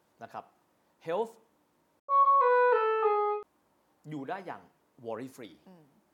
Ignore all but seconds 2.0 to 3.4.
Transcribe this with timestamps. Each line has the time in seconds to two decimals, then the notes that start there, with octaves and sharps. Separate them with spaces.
2.10 C#5
2.25 C#5
2.41 B4
2.72 A4
3.03 G#4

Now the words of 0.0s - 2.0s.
นะครับ health